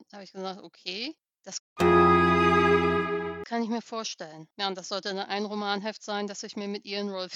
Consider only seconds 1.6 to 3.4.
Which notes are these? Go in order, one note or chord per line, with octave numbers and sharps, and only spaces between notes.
F2 E4 G#4 D#6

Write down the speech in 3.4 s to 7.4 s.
kann ich mir vorstellen. Ja, und das sollte dann ein Romanheft sein, das ich mir mit Ian Rolf